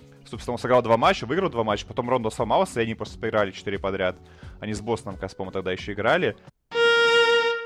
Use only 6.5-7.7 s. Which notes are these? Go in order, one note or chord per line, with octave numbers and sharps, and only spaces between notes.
A#4